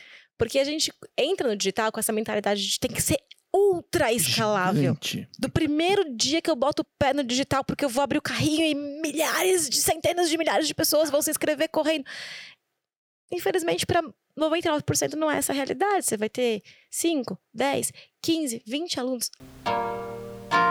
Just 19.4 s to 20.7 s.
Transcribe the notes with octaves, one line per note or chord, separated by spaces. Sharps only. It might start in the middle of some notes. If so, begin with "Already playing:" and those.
Already playing: C3
A#2 G3 A#3
F3 A#3 F4 A#4